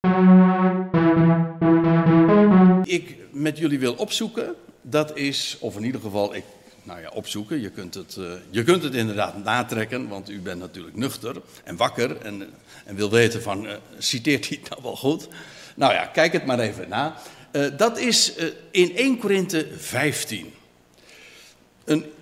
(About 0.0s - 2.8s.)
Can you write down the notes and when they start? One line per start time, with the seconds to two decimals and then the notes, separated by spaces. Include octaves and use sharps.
0.04 F#3
0.94 E3
1.16 E3
1.61 E3
1.84 E3
2.06 E3
2.28 G#3
2.51 F#3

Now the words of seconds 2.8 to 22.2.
ik met jullie wil opzoeken, dat is, of in ieder geval, ik, nou ja, opzoeken. Je kunt, het, uh, je kunt het inderdaad natrekken, want u bent natuurlijk nuchter en wakker en, en wil weten van, citeert hij het nou wel goed? Nou ja, kijk het maar even na. Uh, dat is uh, in 1 Korinthe 15. Een,